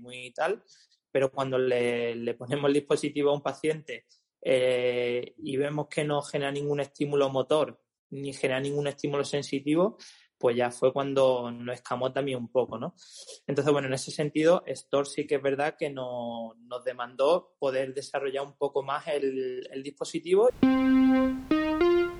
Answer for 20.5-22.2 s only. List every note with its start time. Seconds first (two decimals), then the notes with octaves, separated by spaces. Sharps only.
20.63 C4
21.51 D#4
21.81 F4